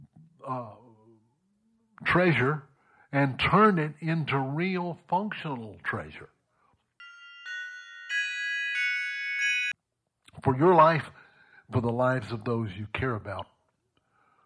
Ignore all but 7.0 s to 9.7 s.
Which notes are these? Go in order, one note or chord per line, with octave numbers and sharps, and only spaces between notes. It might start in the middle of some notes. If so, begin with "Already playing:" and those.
Already playing: F6 B6 F7
F#6 A#6 F7
G#6 B6 D#7 F#7
F#6 C#7 F7
G#6 D#7 F#7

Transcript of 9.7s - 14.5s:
for your life, for the lives of those you care about.